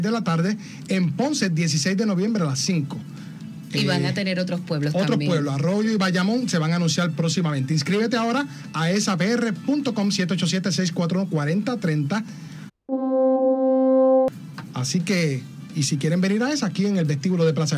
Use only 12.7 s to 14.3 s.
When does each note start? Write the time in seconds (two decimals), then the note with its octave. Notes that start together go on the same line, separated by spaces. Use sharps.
12.90 C4
13.39 C4